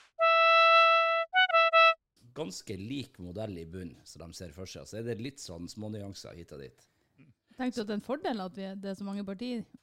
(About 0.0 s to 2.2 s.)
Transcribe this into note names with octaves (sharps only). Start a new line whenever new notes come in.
E5
F#5
F#5
E5
E5